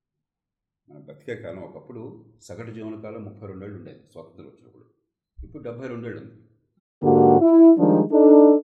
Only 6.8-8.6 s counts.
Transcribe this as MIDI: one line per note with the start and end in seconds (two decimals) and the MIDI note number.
7.02 7.40 44
7.02 7.40 50
7.02 7.40 58
7.02 7.40 66
7.02 7.40 67
7.40 7.70 64
7.78 8.02 51
7.78 8.02 53
7.78 8.02 55
7.78 8.02 56
7.78 8.02 62
7.78 8.02 63
8.12 8.55 62
8.12 8.55 63
8.12 8.55 69